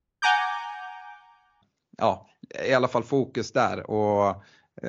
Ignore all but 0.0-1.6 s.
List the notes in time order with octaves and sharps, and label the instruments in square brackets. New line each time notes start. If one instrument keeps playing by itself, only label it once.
[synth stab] F#5 G#5 A#5 D6 G6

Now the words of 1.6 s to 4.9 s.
ja, i alla fall fokus där och